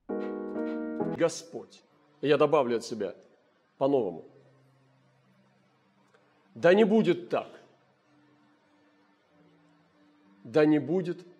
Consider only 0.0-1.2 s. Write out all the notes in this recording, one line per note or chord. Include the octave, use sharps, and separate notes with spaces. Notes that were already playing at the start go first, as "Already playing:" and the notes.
G#3 B3 D#4 F#4 A#4
A#3 D#4 A#4
E3 G#3 B3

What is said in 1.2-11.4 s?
Господь, я добавлю от себя по-новому, да не будет так– да не будет